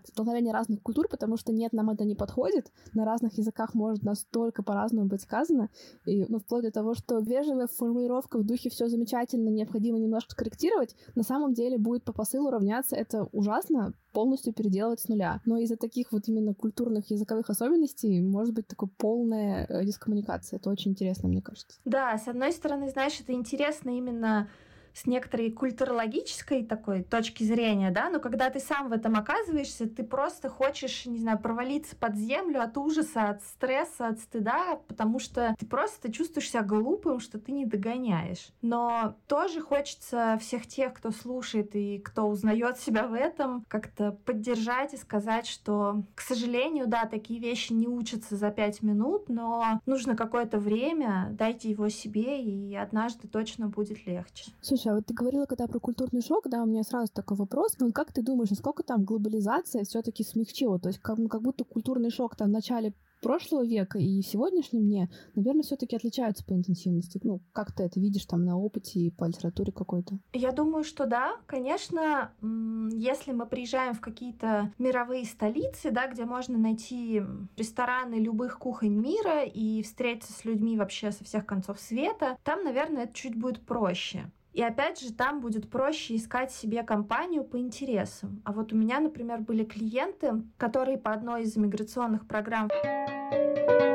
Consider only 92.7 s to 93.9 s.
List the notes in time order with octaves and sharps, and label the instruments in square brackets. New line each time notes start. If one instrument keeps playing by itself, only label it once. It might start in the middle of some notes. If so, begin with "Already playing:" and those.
Already playing: [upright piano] D5
[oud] C#4
C#4
[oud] D4 [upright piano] C#5
[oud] D4
[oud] D4 [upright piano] B4
[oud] C#4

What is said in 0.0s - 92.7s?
столкновение разных культур, потому что нет, нам это не подходит, на разных языках может настолько по-разному быть сказано, и, ну, вплоть до того, что вежливая формулировка в духе все замечательно, необходимо немножко скорректировать, на самом деле будет по посылу равняться, это ужасно, полностью переделывать с нуля. Но из-за таких вот именно культурных языковых особенностей может быть такой полная э, дискоммуникация. Это очень интересно, мне кажется. Да, с одной стороны, знаешь, это интересно именно с некоторой культурологической такой точки зрения, да, но когда ты сам в этом оказываешься, ты просто хочешь, не знаю, провалиться под землю от ужаса, от стресса, от стыда, потому что ты просто чувствуешь себя глупым, что ты не догоняешь. Но тоже хочется всех тех, кто слушает и кто узнает себя в этом, как-то поддержать и сказать, что, к сожалению, да, такие вещи не учатся за пять минут, но нужно какое-то время, дайте его себе, и однажды точно будет легче. Слушай, Слушай, а вот ты говорила когда про культурный шок, да, у меня сразу такой вопрос. Ну, как ты думаешь, насколько там глобализация все таки смягчила? То есть как, ну, как будто культурный шок там в начале прошлого века и сегодняшнем дне, наверное, все-таки отличаются по интенсивности. Ну, как ты это видишь там на опыте и по литературе какой-то? Я думаю, что да. Конечно, если мы приезжаем в какие-то мировые столицы, да, где можно найти рестораны любых кухонь мира и встретиться с людьми вообще со всех концов света, там, наверное, это чуть будет проще. И опять же, там будет проще искать себе компанию по интересам. А вот у меня, например, были клиенты, которые по одной из иммиграционных программ